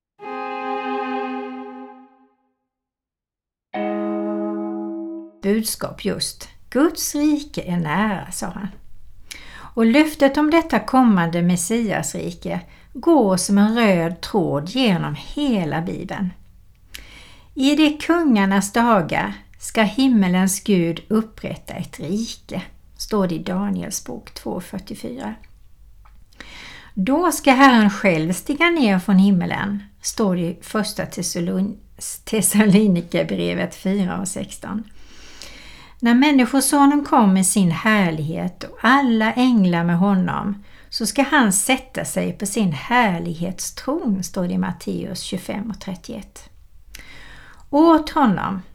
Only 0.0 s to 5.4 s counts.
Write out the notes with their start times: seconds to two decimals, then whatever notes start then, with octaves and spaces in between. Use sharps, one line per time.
0.21 C4 G#4
3.74 G#3 E4 D#5 F#5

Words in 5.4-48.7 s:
budskap just Guds rike är nära, sa han. Och löftet om detta kommande Messiasrike går som en röd tråd genom hela Bibeln. I de kungarnas dagar ska himmelens Gud upprätta ett rike, står det i Daniels bok 2.44. Då ska Herren själv stiga ner från himmelen, står det i första Thessalonikerbrevet 4 och 16. När Människosonen kom med sin härlighet och alla änglar med honom så ska han sätta sig på sin härlighetstron, står det i Matteus 25 och 31. Åt honom,